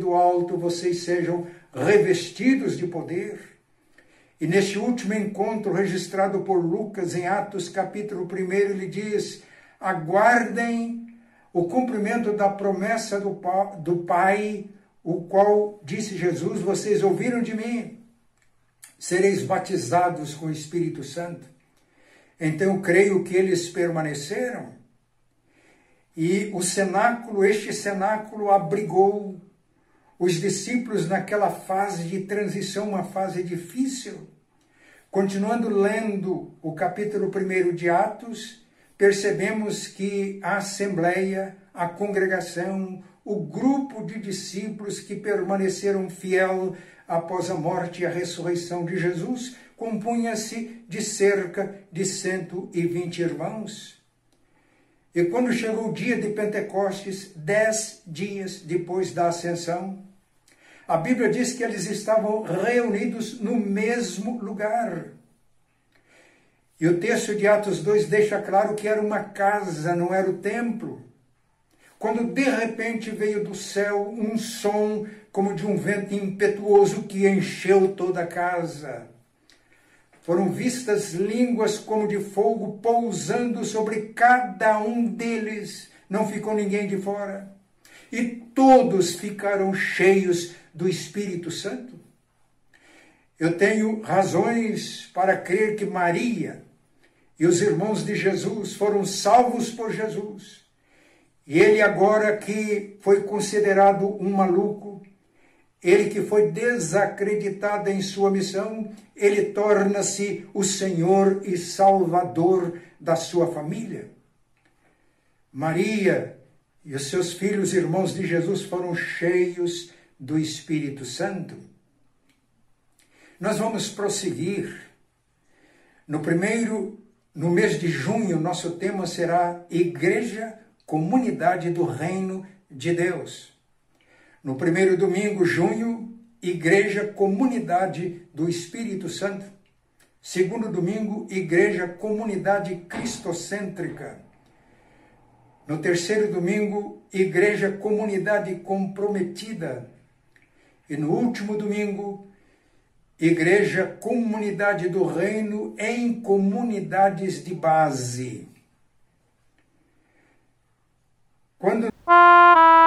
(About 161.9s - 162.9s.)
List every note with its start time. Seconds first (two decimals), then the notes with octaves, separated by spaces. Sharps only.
162.09 F4
162.55 E4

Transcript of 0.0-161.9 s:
do alto vocês sejam revestidos de poder. E neste último encontro registrado por Lucas em Atos capítulo 1, ele diz: aguardem o cumprimento da promessa do, do Pai, o qual disse Jesus: Vocês ouviram de mim, sereis batizados com o Espírito Santo. Então creio que eles permaneceram. E o cenáculo, este cenáculo abrigou os discípulos naquela fase de transição, uma fase difícil. Continuando lendo o capítulo 1 de Atos, percebemos que a assembleia, a congregação, o grupo de discípulos que permaneceram fiel após a morte e a ressurreição de Jesus compunha-se de cerca de 120 irmãos. E quando chegou o dia de Pentecostes, dez dias depois da ascensão, a Bíblia diz que eles estavam reunidos no mesmo lugar. E o texto de Atos 2 deixa claro que era uma casa, não era o templo. Quando de repente veio do céu um som como de um vento impetuoso que encheu toda a casa. Foram vistas línguas como de fogo pousando sobre cada um deles, não ficou ninguém de fora. E todos ficaram cheios do Espírito Santo. Eu tenho razões para crer que Maria, e os irmãos de Jesus foram salvos por Jesus. E ele, agora que foi considerado um maluco, ele que foi desacreditado em sua missão, ele torna-se o Senhor e Salvador da sua família. Maria e os seus filhos irmãos de Jesus foram cheios do Espírito Santo. Nós vamos prosseguir. No primeiro no mês de junho, nosso tema será Igreja, Comunidade do Reino de Deus. No primeiro domingo, junho, Igreja, Comunidade do Espírito Santo. Segundo domingo, Igreja, Comunidade Cristocêntrica. No terceiro domingo, Igreja, Comunidade Comprometida. E no último domingo, Igreja, comunidade do reino em comunidades de base. Quando